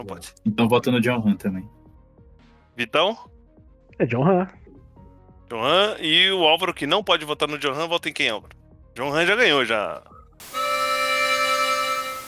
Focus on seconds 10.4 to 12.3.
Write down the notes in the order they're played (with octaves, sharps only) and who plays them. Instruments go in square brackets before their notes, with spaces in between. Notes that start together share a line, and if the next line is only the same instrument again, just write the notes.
[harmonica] C4 D5 E6